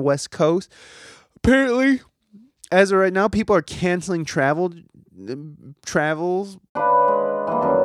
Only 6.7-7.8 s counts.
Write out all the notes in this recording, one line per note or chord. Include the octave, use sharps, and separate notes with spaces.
D4 B4 C#5 F5
G#3
E3 G3 A#3
F#2 D#3 A5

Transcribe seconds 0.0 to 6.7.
West Coast, apparently, as of right now, people are canceling travel travel